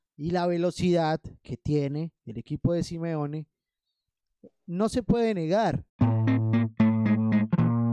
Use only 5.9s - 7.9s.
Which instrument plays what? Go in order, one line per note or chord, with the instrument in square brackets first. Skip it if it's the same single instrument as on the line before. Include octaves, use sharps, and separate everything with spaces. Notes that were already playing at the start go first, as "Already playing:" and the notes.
[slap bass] A2 B3
C4
A#3
A2 A3
G#3
G#3
F3
A#2 E3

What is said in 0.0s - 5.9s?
Y la velocidad que tiene el equipo de Simeone no se puede negar.